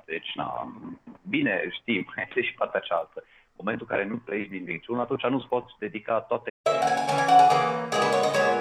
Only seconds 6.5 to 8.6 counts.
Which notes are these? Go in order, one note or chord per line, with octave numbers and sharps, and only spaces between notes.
E3 A#3 C#4 E5
F#5
G#5
G#5
E3 A#3 C#4 G#5
G#5
F#5
G#4
E3 A#3 C#4 G#4
A#2 G#3 B3 G#4
B4
C#5
D#5
A#2 G#3 B3 C#5